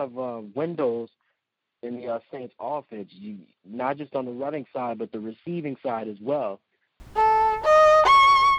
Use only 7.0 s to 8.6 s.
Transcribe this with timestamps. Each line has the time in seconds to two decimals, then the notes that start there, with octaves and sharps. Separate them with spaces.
7.16 A4
7.64 D#5
8.06 C#6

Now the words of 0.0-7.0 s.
of uh, windows in the uh, Saints offense, you, not just on the running side, but the receiving side as well